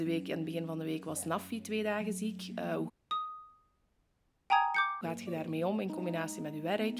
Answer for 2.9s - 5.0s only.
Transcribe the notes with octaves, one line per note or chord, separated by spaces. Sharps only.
D#6
G5 G#5 A#5 D#6 G#6
D6 G6 C#7